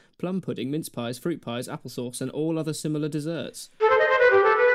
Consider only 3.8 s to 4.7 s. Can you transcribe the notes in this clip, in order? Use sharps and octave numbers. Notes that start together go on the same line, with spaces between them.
A4
C5
D#5
C5
B4
G4
A4
B4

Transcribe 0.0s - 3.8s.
plum pudding, mince pies, fruit pies, applesauce, and all other similar desserts.